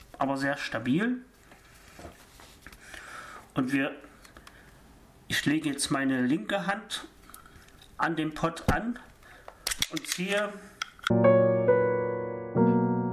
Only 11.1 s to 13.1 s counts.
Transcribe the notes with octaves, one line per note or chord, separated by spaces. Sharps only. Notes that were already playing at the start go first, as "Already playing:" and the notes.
Already playing: A#2 F#3 A#3 D5
C#5
B4
B2 F#3 A#3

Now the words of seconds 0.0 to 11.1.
aber sehr stabil. Und wir ich lege jetzt meine linke Hand an den Pott an und ziehe